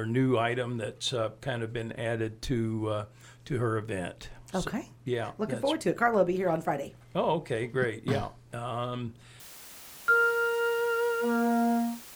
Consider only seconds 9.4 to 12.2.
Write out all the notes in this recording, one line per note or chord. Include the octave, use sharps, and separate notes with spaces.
A#4 F6
A#3